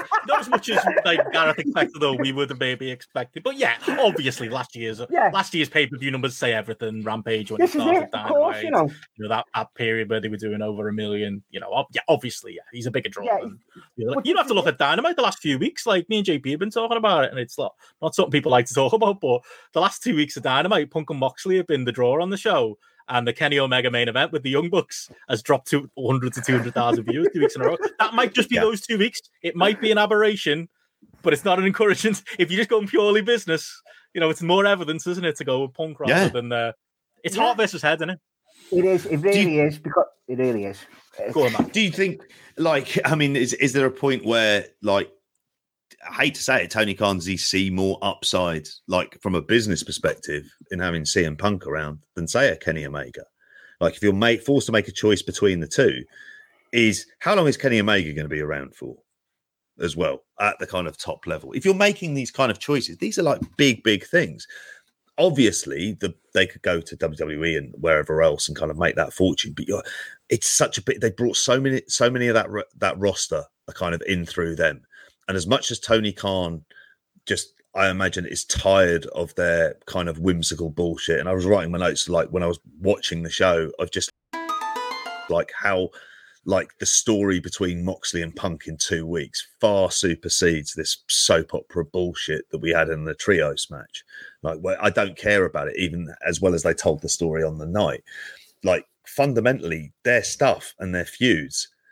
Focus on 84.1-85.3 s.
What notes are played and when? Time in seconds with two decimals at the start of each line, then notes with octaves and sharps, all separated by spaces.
84.33 E4
84.49 D#6
84.61 A5
84.76 B4
84.91 C6
85.06 F5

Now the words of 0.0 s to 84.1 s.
not as much as like Gareth expected, though we would have maybe expected. But yeah, obviously last year's Yeah. last year's pay per view numbers say everything. Rampage when This it is started, it, of course. You know, you know that, that period where they were doing over a million. You know, yeah, obviously, yeah, he's a bigger draw. Yeah, than, you, know, you don't have to look at Dynamite the last few weeks. Like me and JP have been talking about it, and it's not not something people like to talk about. But the last two weeks of Dynamite, Punk and Moxley have been the draw on the show. And the Kenny Omega main event with the Young Bucks has dropped to 100 to 200,000 views two weeks in a row. That might just be Yeah. those two weeks. It might be an aberration, but it's not an encouragement. If you're just go purely business, you know, it's more evidence, isn't it, to go with Punk rather Yeah. than uh, it's Yeah. heart versus head, isn't it? it is. It really is because it really is. Go on, man. Do you think, like, I mean, is is there a point where, like, I hate to say it, Tony Khan does he see more upside, like from a business perspective, in having CM Punk around than say a Kenny Omega? Like, if you're made, forced to make a choice between the two, is how long is Kenny Omega going to be around for? As well at the kind of top level. If you're making these kind of choices, these are like big, big things. Obviously, the they could go to WWE and wherever else and kind of make that fortune, but it's such a bit. They brought so many, so many of that that roster are kind of in through them. And as much as Tony Khan, just I imagine is tired of their kind of whimsical bullshit. And I was writing my notes like when I was watching the show of just